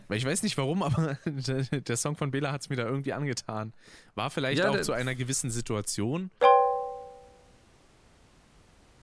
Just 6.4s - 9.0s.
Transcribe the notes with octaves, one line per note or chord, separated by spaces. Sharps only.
B4 C#5 G5 C6